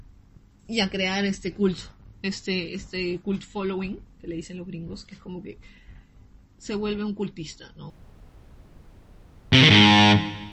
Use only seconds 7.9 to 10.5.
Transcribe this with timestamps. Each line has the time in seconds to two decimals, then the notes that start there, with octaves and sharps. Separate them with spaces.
9.53 C3
9.62 D#3
9.70 G#2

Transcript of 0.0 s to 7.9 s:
y a crear este culto, este, este cult following, que le dicen los gringos, que es como que se vuelve un cultista, ¿no?